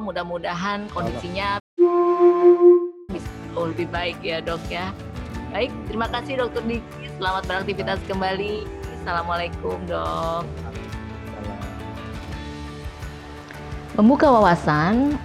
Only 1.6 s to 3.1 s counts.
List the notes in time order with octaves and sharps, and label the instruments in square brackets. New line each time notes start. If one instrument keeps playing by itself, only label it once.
[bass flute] F4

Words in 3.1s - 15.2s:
bisa lebih baik ya, Dok ya. Baik, terima kasih Dokter Diki. Selamat beraktivitas kembali. Assalamualaikum, Dok. Membuka wawasan